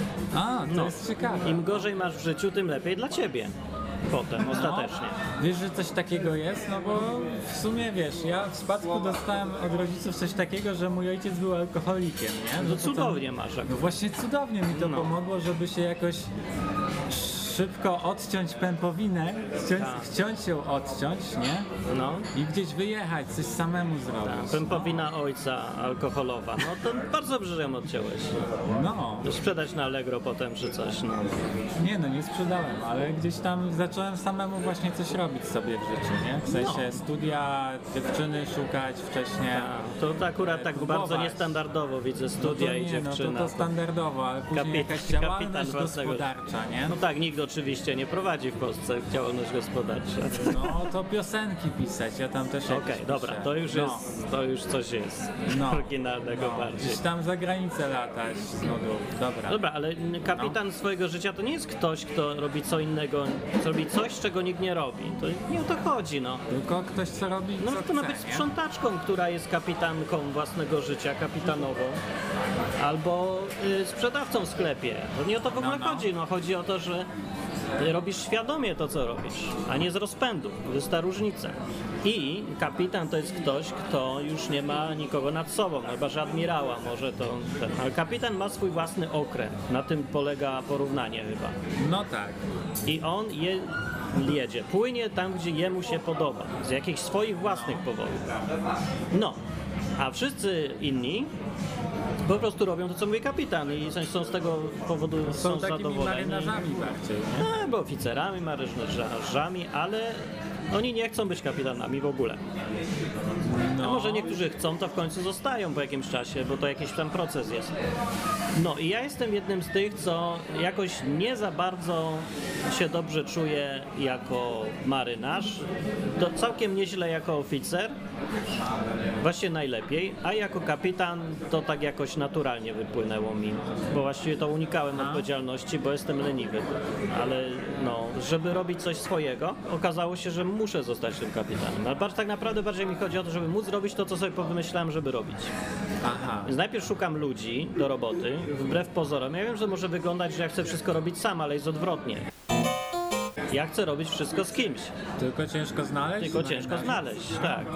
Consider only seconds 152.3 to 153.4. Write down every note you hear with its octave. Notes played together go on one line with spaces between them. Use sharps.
E2 A#2 E3 B3 G5 A5
C5 D5 D#5 F#5
F4
G#3 G#4 A#4 C5 G5